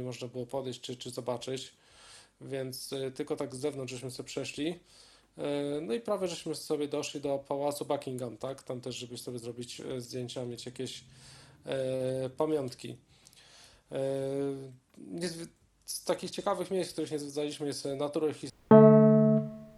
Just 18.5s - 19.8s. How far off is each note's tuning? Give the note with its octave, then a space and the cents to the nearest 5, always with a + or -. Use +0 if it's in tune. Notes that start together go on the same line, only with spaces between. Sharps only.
D3 +0 A3 -10 E5 -35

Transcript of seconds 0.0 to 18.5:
można było podejść czy, czy zobaczyć. Więc tylko tak z zewnątrz żeśmy sobie przeszli. E, no i prawie żeśmy sobie doszli do pałacu Buckingham, tak? Tam też, żeby sobie zrobić e, zdjęcia, mieć jakieś e, pamiątki. E, z takich ciekawych miejsc, których nie zwiedzaliśmy jest Natural,